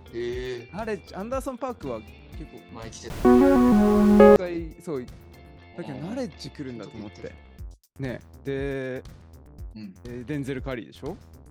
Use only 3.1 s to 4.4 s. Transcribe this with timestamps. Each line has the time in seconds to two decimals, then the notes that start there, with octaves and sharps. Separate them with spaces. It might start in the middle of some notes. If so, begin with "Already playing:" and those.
3.25 B3 F#4
3.41 C#4
3.56 B3
3.72 G#3
4.20 G#4 C#5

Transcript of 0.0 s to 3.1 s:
ー、えナレッジアンダー。ソン・パークは結構ー、前来て一た。